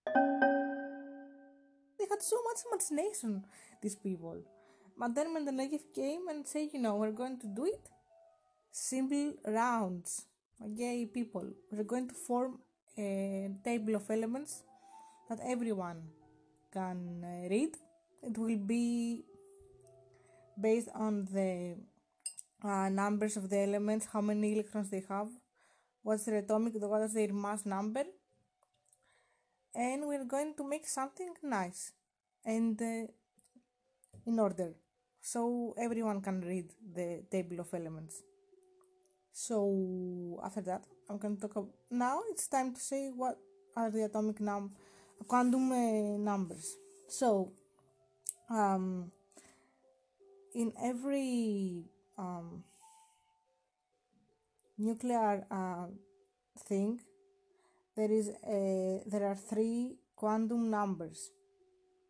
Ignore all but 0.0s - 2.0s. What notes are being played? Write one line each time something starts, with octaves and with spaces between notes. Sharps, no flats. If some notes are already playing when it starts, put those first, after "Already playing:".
D#5
C#4 C#5
C#4 C#5